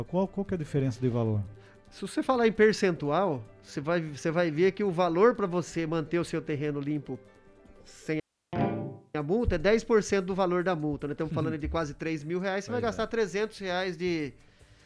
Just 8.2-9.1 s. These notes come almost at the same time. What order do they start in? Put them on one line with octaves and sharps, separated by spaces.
F3 A2 C#3 G3